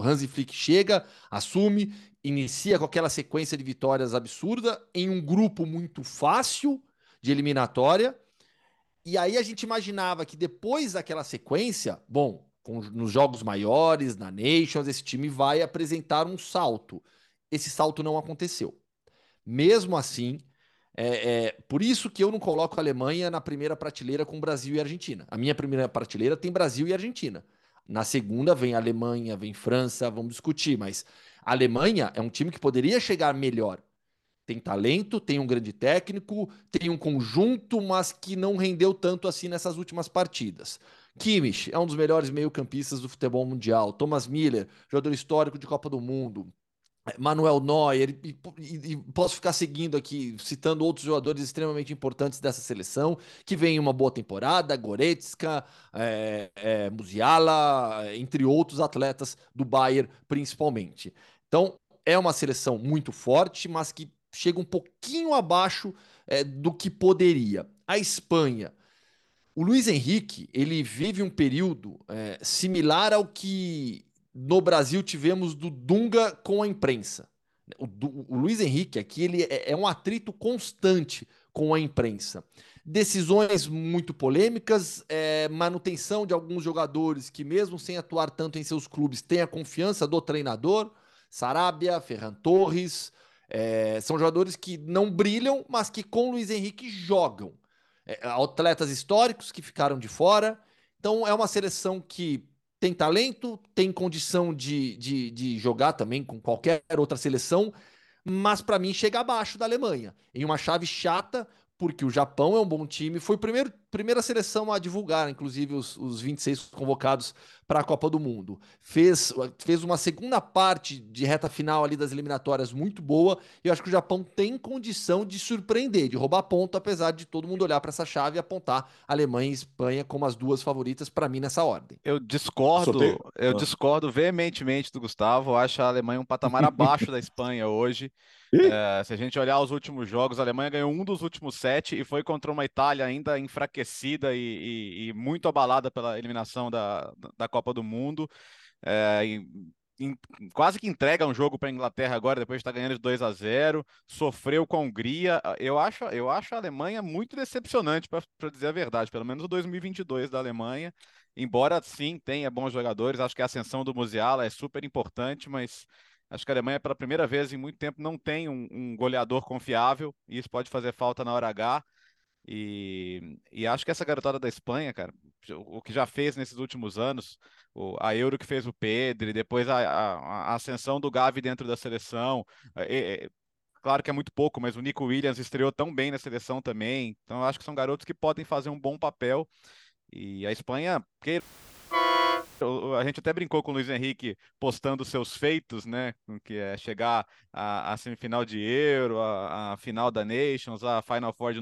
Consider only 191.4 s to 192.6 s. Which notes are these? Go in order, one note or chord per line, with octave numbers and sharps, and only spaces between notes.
E4 F4 B4 C5 B5 C#6